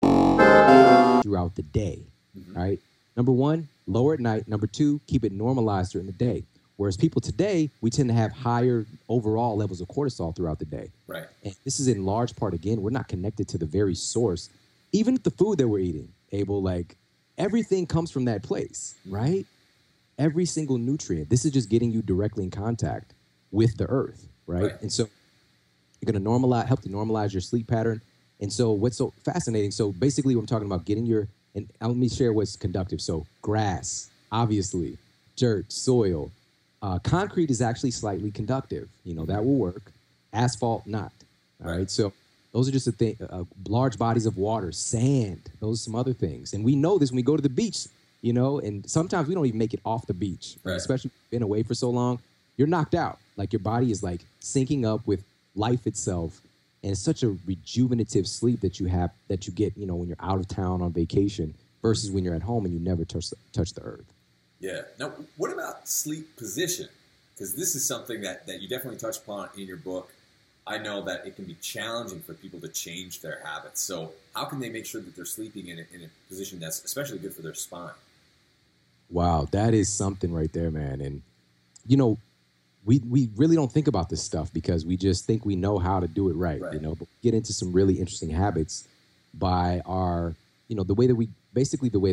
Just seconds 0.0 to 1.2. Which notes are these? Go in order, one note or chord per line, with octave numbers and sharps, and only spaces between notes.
F#1
D#2 G#3 A4 C5
C3 F5
B2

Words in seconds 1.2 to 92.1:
throughout the day. Mm-hmm. Right. Number one, lower at night. Number two, keep it normalized during the day. Whereas people today, we tend to have higher overall levels of cortisol throughout the day. Right. And this is in large part, again, we're not connected to the very source. Even the food that we're eating, Abel, like everything comes from that place, right? Every single nutrient. This is just getting you directly in contact with the earth, right? right. And so you're going to normalize, help to normalize your sleep pattern. And so what's so fascinating? So basically, what I'm talking about getting your, and uh, let me share what's conductive. So grass, obviously, dirt, soil, uh, concrete is actually slightly conductive. You know, that will work. Asphalt, not. All right. So those are just a thing, uh, large bodies of water, sand, those are some other things. And we know this when we go to the beach, you know, and sometimes we don't even make it off the beach, right. especially been away for so long. You're knocked out. Like your body is like syncing up with life itself. and it's such a rejuvenative sleep that you have that you get you know when you're out of town on vacation versus when you're at home and you never touch touch the earth. Yeah. Now, what about sleep position? Because this is something that that you definitely touch upon in your book. I know that it can be challenging for people to change their habits. So, how can they make sure that they're sleeping in a, in a position that's especially good for their spine? Wow, that is something right there, man. And you know, we we really don't think about this stuff because we just think we know how to do it right, right. you know. But get into some really interesting habits by our, you know, the way that we basically the way